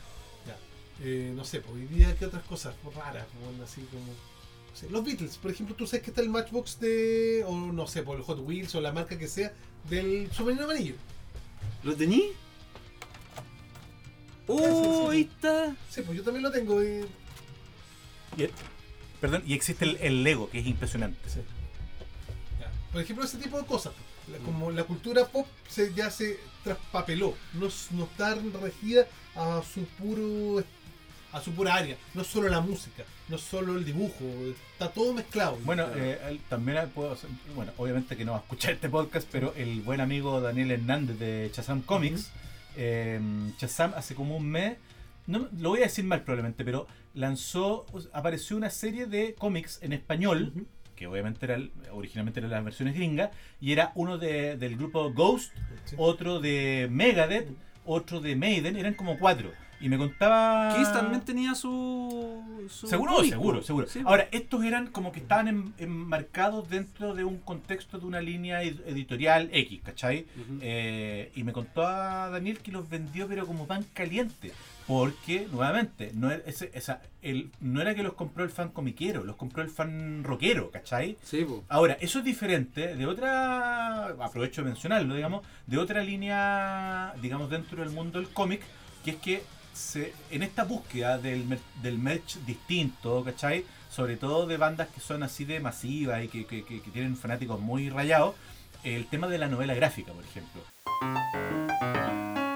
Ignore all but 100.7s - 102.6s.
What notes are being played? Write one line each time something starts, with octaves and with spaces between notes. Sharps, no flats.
C6
C3
A5
F#1
D#3
G5
B2
A1
G#2
C#4